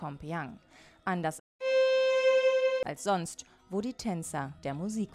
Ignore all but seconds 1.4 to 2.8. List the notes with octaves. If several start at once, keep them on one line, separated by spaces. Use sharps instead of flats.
C5